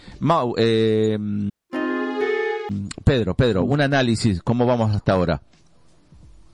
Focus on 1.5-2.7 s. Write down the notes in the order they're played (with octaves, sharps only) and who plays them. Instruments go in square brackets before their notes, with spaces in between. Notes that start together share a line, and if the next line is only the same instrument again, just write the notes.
[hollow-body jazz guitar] C4 D#4 D#5 [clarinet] F4 [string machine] G#4
[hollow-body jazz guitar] F#4 [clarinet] A4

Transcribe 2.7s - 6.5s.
Pedro, Pedro, un análisis, ¿cómo vamos hasta ahora?